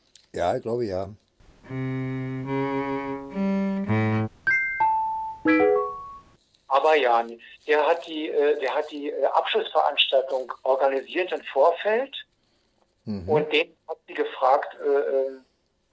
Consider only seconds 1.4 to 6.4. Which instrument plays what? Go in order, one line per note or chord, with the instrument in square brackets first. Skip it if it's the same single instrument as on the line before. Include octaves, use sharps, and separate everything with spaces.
[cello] C3
C#3
G3
A2
[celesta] G6 C7
A5
D#4 B4 E6 G#6 B6 D7
G#4 B4 F#5
C#6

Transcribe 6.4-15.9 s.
Aber Jan, der hat die, äh, der hat die äh, Abschlussveranstaltung organisiert im Vorfeld mhm. und den hat sie gefragt, äh, äh,